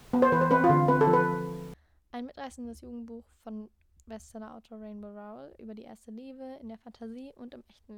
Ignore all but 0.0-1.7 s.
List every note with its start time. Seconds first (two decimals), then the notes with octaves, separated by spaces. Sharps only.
0.13 B3
0.22 C5
0.32 E3 B4
0.41 C5
0.51 C4 B4
0.64 F4
0.69 D3
0.88 C4 B4
1.01 A4
1.07 F3
1.13 B4